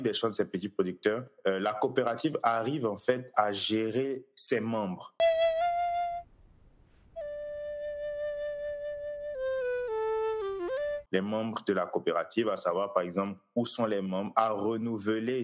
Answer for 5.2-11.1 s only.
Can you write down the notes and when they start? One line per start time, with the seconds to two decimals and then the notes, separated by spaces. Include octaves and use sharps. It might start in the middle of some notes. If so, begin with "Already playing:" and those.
Already playing: E5
5.61 F5
7.16 E5
7.21 D5
9.35 C5
9.62 B4
9.88 A4
10.42 G4
10.59 F4
10.69 C5
10.77 D5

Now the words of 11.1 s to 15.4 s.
les membres de la coopérative, à savoir par exemple où sont les membres, à renouveler